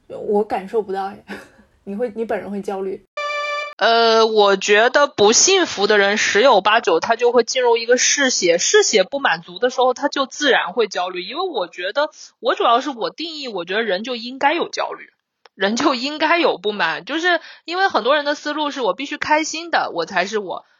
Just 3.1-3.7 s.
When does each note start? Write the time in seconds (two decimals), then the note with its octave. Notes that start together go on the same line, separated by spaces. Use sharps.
3.17 D5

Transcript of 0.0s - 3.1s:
我感受不到。你会，你本人会焦虑？